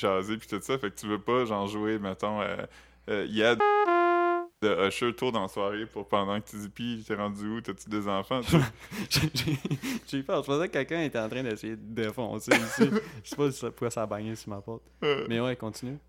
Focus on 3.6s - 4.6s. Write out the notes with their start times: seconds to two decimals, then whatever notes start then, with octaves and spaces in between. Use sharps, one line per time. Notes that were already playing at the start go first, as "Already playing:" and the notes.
Already playing: G#4
3.86 F4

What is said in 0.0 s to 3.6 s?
jaser, puis tout ça. Fait que tu veux pas, genre, jouer, mettons, euh, euh, Yad